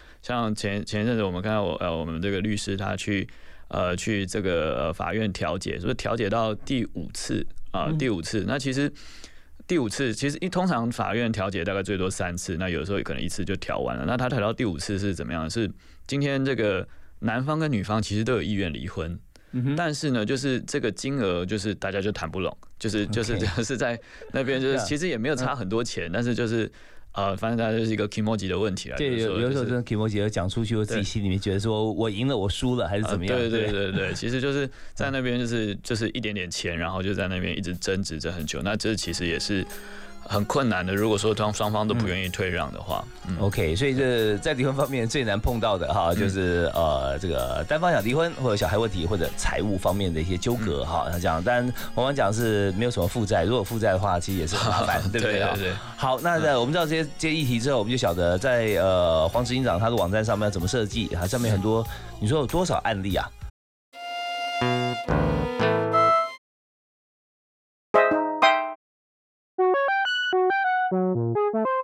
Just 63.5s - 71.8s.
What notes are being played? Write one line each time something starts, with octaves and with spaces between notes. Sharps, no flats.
F5
B2
A1 D2 B3 A#4
A2 E3 A3
E5 C6
G#4 C5 D#5 E5
D#4
E5 G5 C6 D#6
F#4
C#5
G5
F#6
F#4
G5
F#5
F#3
A#2
G#4
A3
C5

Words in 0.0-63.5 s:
像前前一阵子我们看到我呃我们这个律师他去呃去这个呃法院调解，是不是调解到第五次啊、第五次？那其实。第五次，其实一通常法院调解大概最多三次，那有时候可能一次就调完了。那他调到第五次是怎么样？是今天这个男方跟女方其实都有意愿离婚，但是呢，就是这个金额就是大家就谈不拢，就是就是 就是在那边就是 其实也没有差很多钱，但是就是 呃，反正大家就是一个 k i m o j i 的问题了。对，有有时候真的 k i m o j i 讲出去，我自己心里面觉得说我赢了，我输了还是怎么样？啊对对对对， 其实就是在那边就是就是一点点钱，然后就在那边一直争执着很久。那这其实也是很困难的。如果说双双方都不愿意退让的话，嗯 OK，所以这在离婚方面最难碰到的哈，就是呃这个单方想离婚，或者小孩问题，或者财务方面的一些纠葛哈。那这样，但我们讲是没有什么负债，如果负债的话，其实也是很麻烦， 对不对啊？对对对好，那在我们知道这些这些议题之后，我们就晓得在呃黄执行长他的网站上面要怎么设计，它上面很多，你说有多少案例啊？